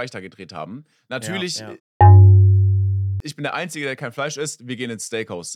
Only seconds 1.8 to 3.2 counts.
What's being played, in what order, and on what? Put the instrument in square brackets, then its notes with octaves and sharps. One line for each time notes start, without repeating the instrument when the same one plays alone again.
[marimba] G2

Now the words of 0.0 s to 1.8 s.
Reich da gedreht haben. Natürlich, Ja, ja.